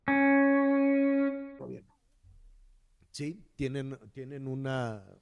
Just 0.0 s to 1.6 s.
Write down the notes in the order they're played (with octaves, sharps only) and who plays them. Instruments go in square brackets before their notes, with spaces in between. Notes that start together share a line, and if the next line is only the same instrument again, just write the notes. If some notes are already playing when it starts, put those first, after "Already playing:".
[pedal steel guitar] C#4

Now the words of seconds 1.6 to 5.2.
gobierno. Sí, tienen, tienen una